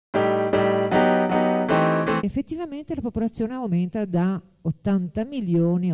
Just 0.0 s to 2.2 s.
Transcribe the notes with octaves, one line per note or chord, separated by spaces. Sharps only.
A2 G3 D#4 G4
A2 G3 D#4 G4
F#3 B3 D#4 G4
F#3 B3 D#4 G4
E3 A3 C4 D#4 G4
E3 A3 C4